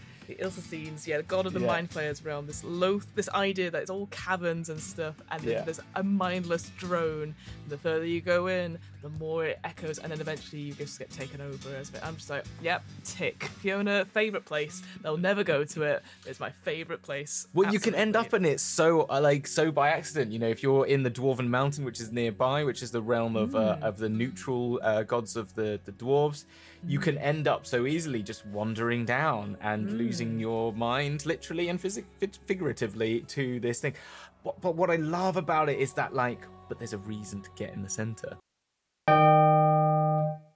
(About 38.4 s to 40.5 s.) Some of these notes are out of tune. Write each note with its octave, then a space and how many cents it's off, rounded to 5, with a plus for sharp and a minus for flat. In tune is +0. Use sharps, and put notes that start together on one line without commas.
D#3 -10 D#5 -40 G5 -5